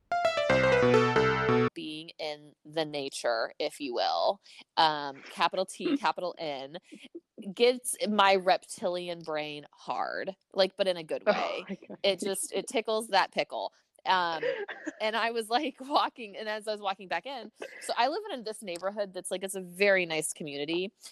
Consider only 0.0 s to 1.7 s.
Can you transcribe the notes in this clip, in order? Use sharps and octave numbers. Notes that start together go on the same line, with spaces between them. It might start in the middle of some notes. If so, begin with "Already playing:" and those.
F5
E5
D5
C2 C5
C5
B4
B2
A4
C2 A4
B2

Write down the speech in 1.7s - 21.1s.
being in the nature if you will um capital t capital n gets my reptilian brain hard like but in a good Oh way. God. it just it tickles that pickle. Um and i was like walking and as i was walking back in so i live in this neighborhood that's like it's a very nice community